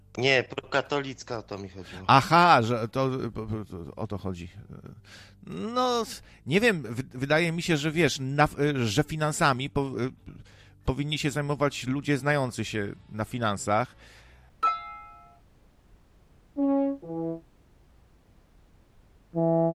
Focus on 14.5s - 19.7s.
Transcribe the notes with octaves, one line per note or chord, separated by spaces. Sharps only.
F5 G#5 E6
C#4
E3
E3